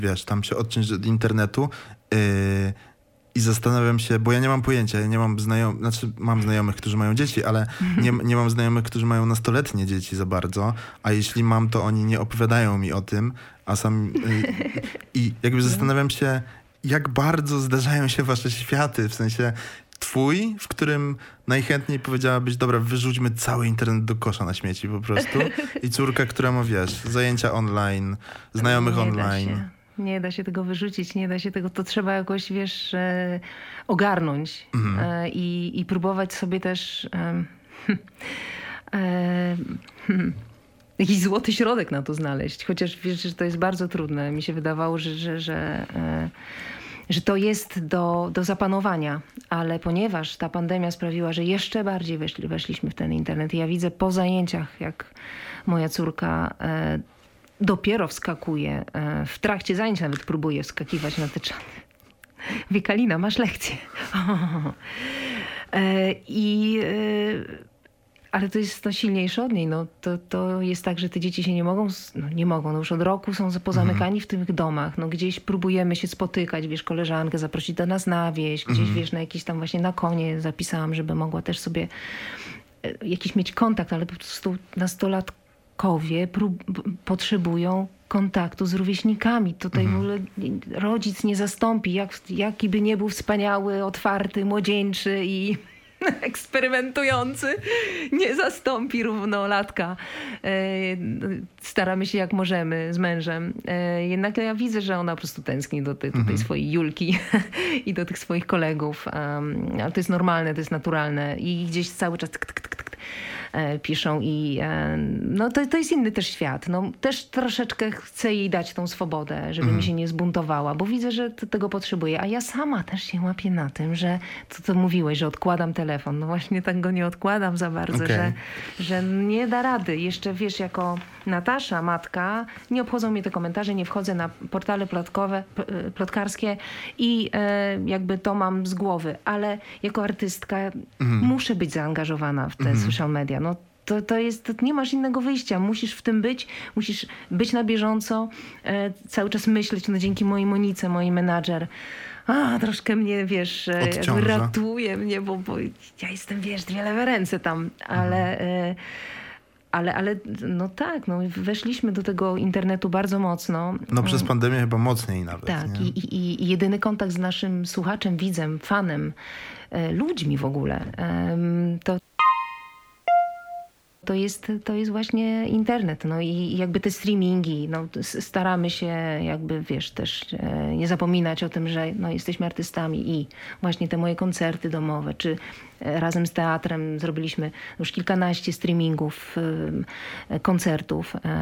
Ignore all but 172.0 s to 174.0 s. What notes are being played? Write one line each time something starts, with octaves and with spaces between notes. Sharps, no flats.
A#5 C6 D#6
F5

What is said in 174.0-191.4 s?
to, jest, to jest właśnie internet. No i jakby te streamingi, no, staramy się jakby, wiesz, też e, nie zapominać o tym, że no, jesteśmy artystami i właśnie te moje koncerty domowe, czy e, razem z teatrem zrobiliśmy już kilkanaście streamingów, koncertów